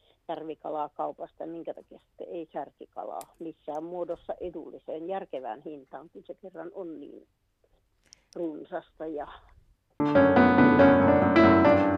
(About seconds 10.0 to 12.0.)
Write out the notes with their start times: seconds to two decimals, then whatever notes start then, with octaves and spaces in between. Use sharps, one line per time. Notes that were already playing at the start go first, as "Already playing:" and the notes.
Already playing: D3
10.15 F#2 C#4
10.36 F#2 B3
10.58 D3 B3
10.79 F#2 C#4
11.00 F#2
11.08 D4
11.22 F#2
11.36 E4
11.43 F#2
11.65 G2 D4